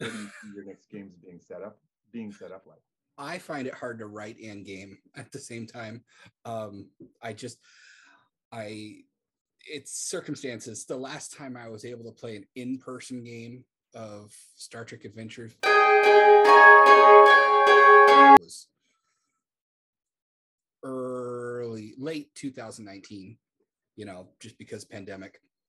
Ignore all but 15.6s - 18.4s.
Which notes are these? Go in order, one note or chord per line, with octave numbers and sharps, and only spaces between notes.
G#4 D#5 G5
G#4 D#5 G5
D#4 G#4 C#5 G#5
D#4 G#4 C#5 G#5
G#4 C#5 G5
G#4 C#5 G5
C#4 G#4 C#5 G#5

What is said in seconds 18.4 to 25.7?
was early late 2019 you know, just because pandemic.